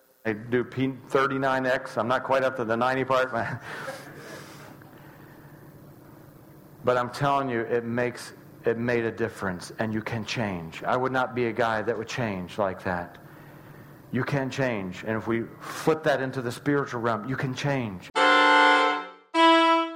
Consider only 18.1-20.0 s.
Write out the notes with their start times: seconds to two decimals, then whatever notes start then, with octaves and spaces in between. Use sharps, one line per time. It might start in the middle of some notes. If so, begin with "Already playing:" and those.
18.16 F#3 D4 G4 A4 A#4 C5
19.35 E4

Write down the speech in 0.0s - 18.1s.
I do P39X. I'm not quite up to the 90 part. but I'm telling you, it makes it made a difference and you can change. I would not be a guy that would change like that. you can change. And if we flip that into the spiritual realm, you can change.